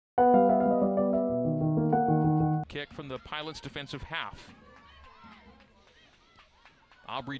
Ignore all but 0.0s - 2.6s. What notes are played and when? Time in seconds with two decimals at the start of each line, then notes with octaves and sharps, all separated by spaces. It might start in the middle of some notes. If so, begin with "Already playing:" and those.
0.18 B3 F#5
0.34 G3 F5
0.49 B3 E5
0.60 F5
0.66 G3
0.71 D#5
0.81 G3 D5
0.97 B3 D5
1.13 B3 E5
1.29 B2
1.45 D#3
1.61 D#3
1.77 A#3
1.93 A#3 F#5
2.08 D#3
2.24 D#3
2.40 D#3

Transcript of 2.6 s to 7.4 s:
kick from the Pilots' defensive half. Aubrey